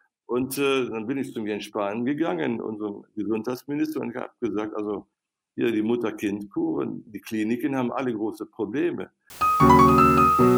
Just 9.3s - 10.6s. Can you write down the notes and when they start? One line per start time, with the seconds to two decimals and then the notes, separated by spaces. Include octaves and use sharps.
9.41 D#6
9.60 D#2 C#3 F#3 C#6
9.69 B5
9.79 C#6
9.88 D#6
9.98 E6
10.17 D#6
10.39 B2 F#3